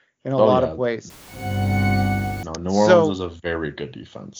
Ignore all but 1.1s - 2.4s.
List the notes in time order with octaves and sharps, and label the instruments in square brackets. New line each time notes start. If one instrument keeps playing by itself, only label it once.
[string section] G1 C2 C3 F#5 C#7